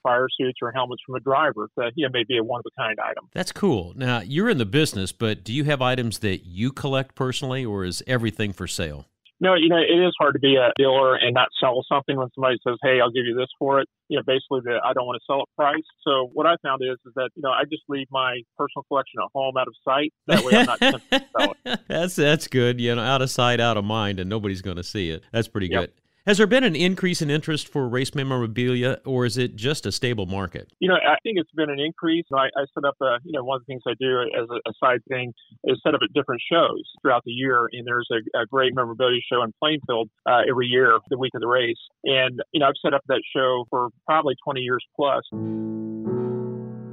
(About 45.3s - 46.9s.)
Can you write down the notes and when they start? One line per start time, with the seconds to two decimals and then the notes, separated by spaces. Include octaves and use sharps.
45.32 A2 E3 A3
46.05 B2 F#3 A3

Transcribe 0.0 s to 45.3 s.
fire suits or helmets from a driver that, you know, may be a one of a kind item. That's cool. Now, you're in the business, but do you have items that you collect personally, or is everything for sale? No, you know, it is hard to be a dealer and not sell something when somebody says, "Hey, I'll give you this for it." You know, basically, the I don't want to sell it price. So what I found is, is that you know, I just leave my personal collection at home, out of sight. That way, I'm not tempted to sell it. that's that's good. You know, out of sight, out of mind, and nobody's going to see it. That's pretty Yep. good. Has there been an increase in interest for race memorabilia, or is it just a stable market? You know, I think it's been an increase. I, I set up a, you know, one of the things I do as a, a side thing is set up at different shows throughout the year. And there's a, a great memorabilia show in Plainfield uh, every year, the week of the race. And, you know, I've set up that show for probably 20 years plus.